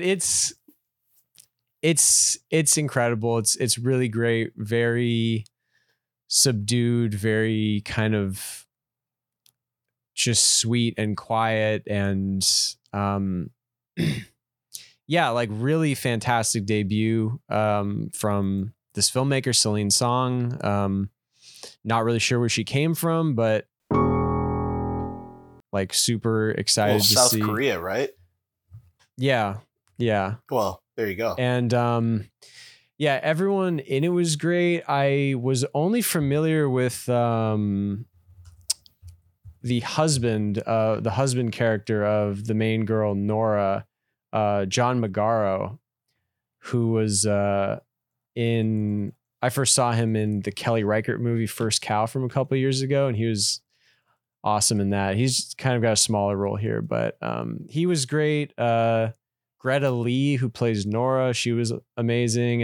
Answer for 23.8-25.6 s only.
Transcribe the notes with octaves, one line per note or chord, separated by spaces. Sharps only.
E1 C#6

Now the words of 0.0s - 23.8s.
it's it's it's incredible. It's it's really great. Very subdued. Very kind of just sweet and quiet and um yeah, like really fantastic debut um from this filmmaker Celine Song. Um not really sure where she came from, but